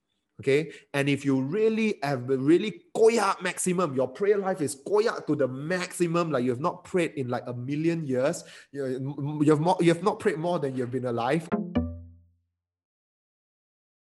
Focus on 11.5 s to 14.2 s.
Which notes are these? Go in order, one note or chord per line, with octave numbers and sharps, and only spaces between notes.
F3 G#3 A3
F2 B3 D5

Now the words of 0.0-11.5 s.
Okay. And if you really have really koyak maximum, your prayer life is koyak to the maximum, like you have not prayed in like a million years, you, you have more, you have not prayed more than you've been alive.